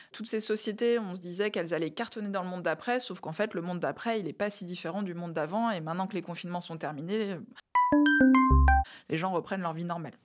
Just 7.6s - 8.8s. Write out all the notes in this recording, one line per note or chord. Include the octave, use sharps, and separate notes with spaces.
B5
D4
G6
C4
C6
C#2
G5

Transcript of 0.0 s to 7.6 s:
Toutes ces sociétés, on se disait qu'elles allaient cartonner dans le monde d'après, sauf qu'en fait le monde d'après, il n'est pas si différent du monde d'avant, et maintenant que les confinements sont terminés,